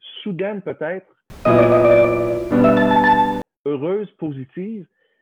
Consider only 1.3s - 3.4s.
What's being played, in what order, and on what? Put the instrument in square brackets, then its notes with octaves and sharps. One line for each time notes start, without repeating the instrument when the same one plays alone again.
[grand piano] A#2 F#3 B3 E4 [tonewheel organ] D#5
[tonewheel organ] D5
D#5
D5
[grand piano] B2 G3 B3 D4
[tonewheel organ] E5
A5
A5
A5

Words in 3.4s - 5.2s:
heureuses, positives,